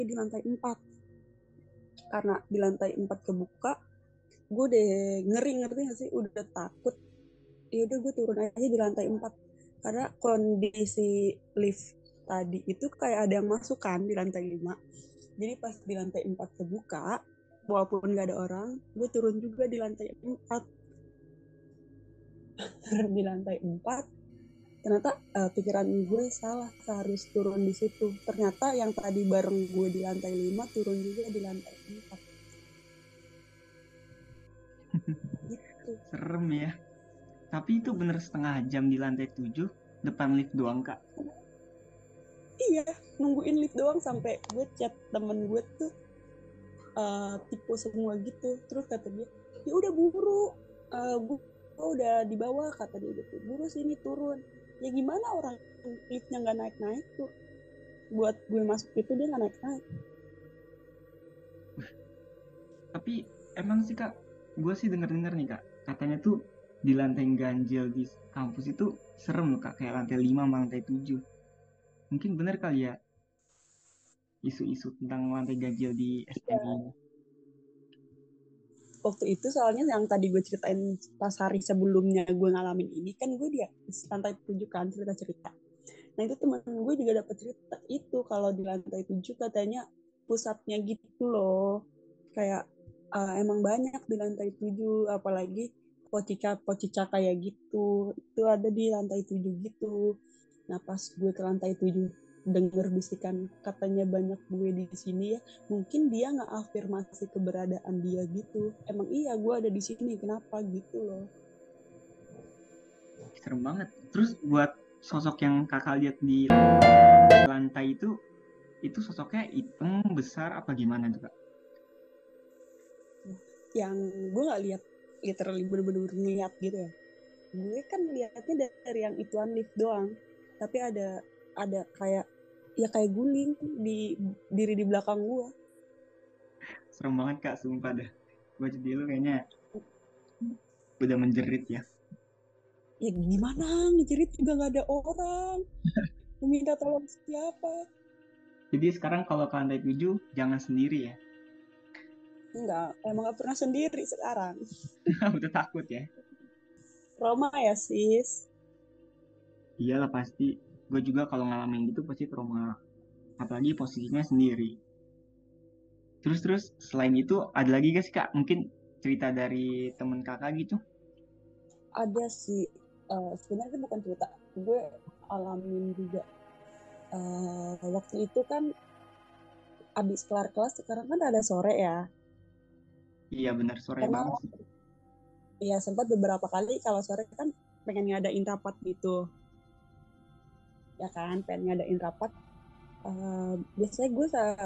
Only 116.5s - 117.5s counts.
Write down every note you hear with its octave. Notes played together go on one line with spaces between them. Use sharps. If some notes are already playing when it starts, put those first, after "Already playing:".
Already playing: F2 E3 A#3
D5 F5
C5 E5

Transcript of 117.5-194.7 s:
lantai itu itu sosoknya hitam besar apa gimana tuh kak yang gue nggak lihat literally bener-bener ngeliat gitu ya. Gue kan lihatnya dari yang ituan lift doang. Tapi ada ada kayak ya kayak guling di diri di belakang gua serem banget kak sumpah dah gua jadi lu kayaknya udah menjerit ya. Ya gimana? Ngejerit juga nggak ada orang. Meminta tolong siapa? Jadi sekarang kalau ke lantai tujuh jangan sendiri ya enggak emang gak pernah sendiri sekarang. Udah takut ya? Roma ya sis? Iyalah pasti. Gue juga kalau ngalamin gitu pasti trauma. Apalagi posisinya sendiri. Terus terus selain itu ada lagi gak sih kak? Mungkin cerita dari temen kakak gitu? Ada sih. Uh, sebenarnya bukan cerita. Gue alamin juga. Uh, waktu itu kan abis kelar kelas sekarang kan ada sore ya iya benar. Sore Karena, banget Iya sempat beberapa kali kalau sore kan pengen ngadain rapat gitu. Ya kan pengen ngadain rapat. Uh, biasanya gue